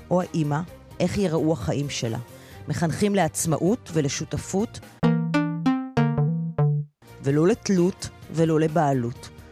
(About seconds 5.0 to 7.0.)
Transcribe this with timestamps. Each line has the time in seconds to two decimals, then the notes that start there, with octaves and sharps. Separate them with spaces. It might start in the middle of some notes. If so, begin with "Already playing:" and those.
5.03 E3 A#3
5.34 D4
5.66 C4
5.97 D3 A#3
6.18 D3
6.28 E3
6.58 D3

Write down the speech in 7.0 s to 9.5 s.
ולא לתלות ולא לבעלות.